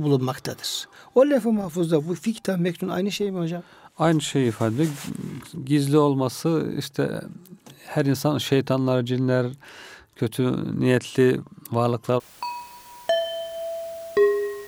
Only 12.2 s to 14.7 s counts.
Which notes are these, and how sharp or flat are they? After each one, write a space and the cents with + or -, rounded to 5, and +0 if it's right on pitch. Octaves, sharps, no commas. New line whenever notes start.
B5 -35
E5 +15
G#4 -30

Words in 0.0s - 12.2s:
bulunmaktadır. O levh-i mahfuzda bu fi kitap meknun aynı şey mi hocam? Aynı şeyi ifade ediyor. Gizli olması işte her insan şeytanlar, cinler, kötü niyetli varlıklar